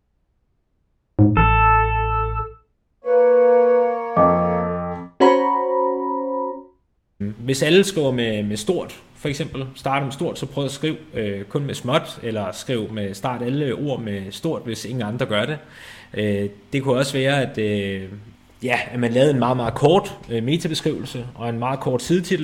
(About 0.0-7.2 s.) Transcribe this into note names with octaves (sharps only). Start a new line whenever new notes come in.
G#2
A1 A4
A#3 B4 C#5
F2 A4 D#5 D6
C#4 F#4 C5 C#5 A#5 B5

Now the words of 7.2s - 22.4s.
hvis alle skriver med, med stort, for eksempel starte med stort, så prøv at skrive øh, kun med småt, eller skriv med start alle ord med stort, hvis ingen andre gør det. Øh, det kunne også være, at øh, ja, at man lavede en meget, meget kort øh, metabeskrivelse og en meget kort sidetitel.